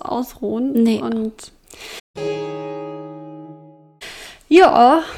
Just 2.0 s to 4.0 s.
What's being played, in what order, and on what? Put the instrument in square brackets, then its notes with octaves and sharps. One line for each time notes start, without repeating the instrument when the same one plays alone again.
[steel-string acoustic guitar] D#3 D#4 E4 G#4 C#5 G5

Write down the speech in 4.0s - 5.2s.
ja,